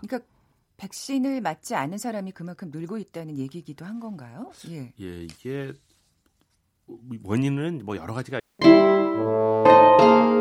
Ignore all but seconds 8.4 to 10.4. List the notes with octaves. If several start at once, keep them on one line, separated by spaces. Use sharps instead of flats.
G3 E4 C6
A2
D#4 C5 D#5 A5 C6
A#3 G#4 F5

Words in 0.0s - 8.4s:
그러니까 백신을 맞지 않은 사람이 그만큼 늘고 있다는 얘기기도 한 건가요? 예. 예, 이게 원인은 뭐 여러 가지가